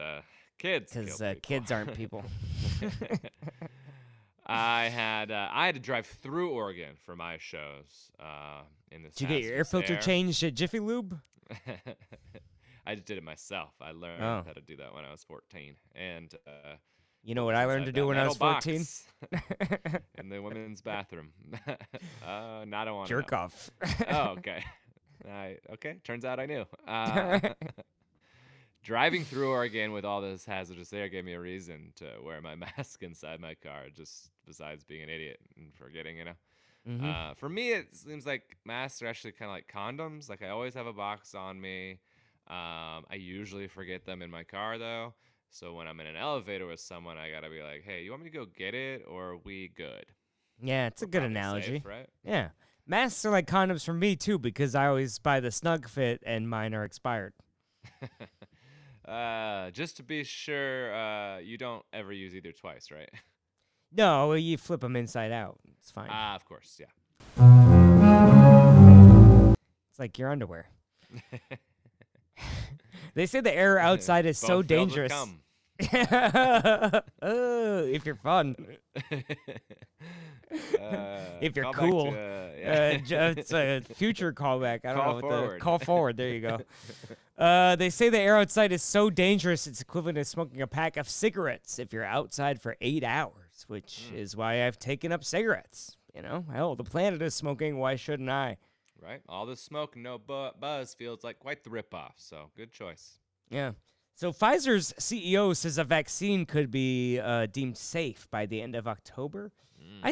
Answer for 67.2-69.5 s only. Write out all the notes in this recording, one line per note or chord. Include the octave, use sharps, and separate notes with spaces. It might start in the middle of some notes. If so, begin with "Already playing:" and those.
B2
F2
G#3
C#3
G2
A1